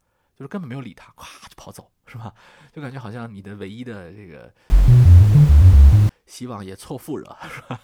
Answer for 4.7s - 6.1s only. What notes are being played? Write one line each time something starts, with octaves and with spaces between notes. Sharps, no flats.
F#1
B2
F2
G#2
D3
D2
F#2
C#2
G#2